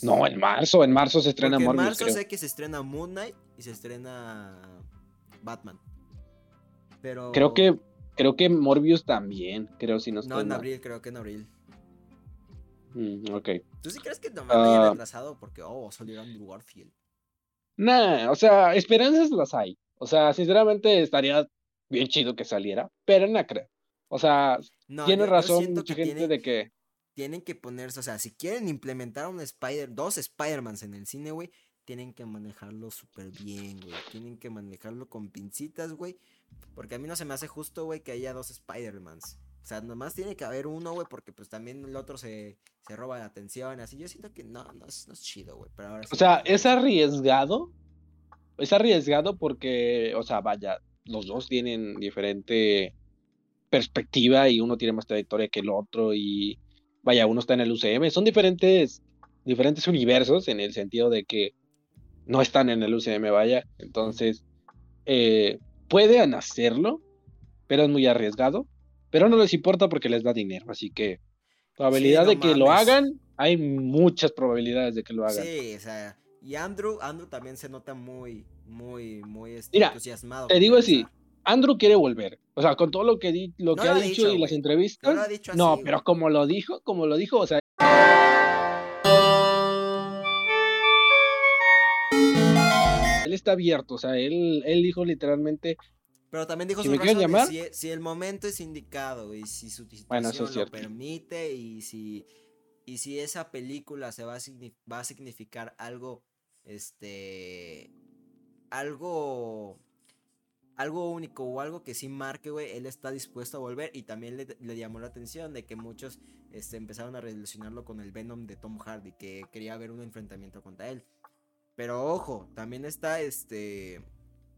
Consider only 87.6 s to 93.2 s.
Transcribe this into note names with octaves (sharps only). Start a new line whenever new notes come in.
F2 A#2 D4 G4 D5
G3
D6
A4
D6
C#5
C#6
A#5
C#4 A4
E3 A3
F5 G#5 F6
E5 F#5 C6
G1
F5 A#6 C7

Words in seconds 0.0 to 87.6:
No, en marzo. En marzo se estrena Porque en Morbius, marzo creo. sé que se estrena Moon Knight y se estrena Batman. Pero. Creo que. Creo que Morbius también. Creo si no No, estoy en mal. abril, creo que en abril. Mm, ok. ¿Tú sí crees que no me haya Ah. retrasado porque, oh, salió Andrew Garfield? Nah, o sea, esperanzas las hay. O sea, sinceramente estaría bien chido que saliera, pero no creo. O sea, No, tiene yo- razón mucha gente de que Tienen que ponerse, o sea, si quieren implementar un Spider, dos Spider-Mans en el cine, güey, tienen que manejarlo súper bien, güey. Tienen que manejarlo con pincitas, güey. Porque a mí no se me hace justo, güey, que haya dos Spider-Mans. O sea, nomás tiene que haber uno, güey, porque pues también el otro se, se roba la atención, así. Yo siento que no, no es, no es chido, güey. Pero ahora sí. O sea, es arriesgado. Es arriesgado porque, o sea, vaya, los dos tienen diferente perspectiva y uno tiene más trayectoria que el otro y vaya, uno está en el UCM. Son diferentes, diferentes universos en el sentido de que no están en el UCM, vaya. Entonces, eh, pueden hacerlo, pero es muy arriesgado. Pero no les importa porque les da dinero, así que probabilidad no de que lo hagan, hay muchas probabilidades de que lo hagan. Sí, o sea. Y Andrew, Andrew también se nota muy, muy, muy este, Mira, entusiasmado. te digo así. Andrew quiere volver. O sea, con todo lo que, di- lo No que lo ha dicho, dicho, y las entrevistas. No lo ha dicho así, no, pero como lo dijo, como lo dijo, o sea,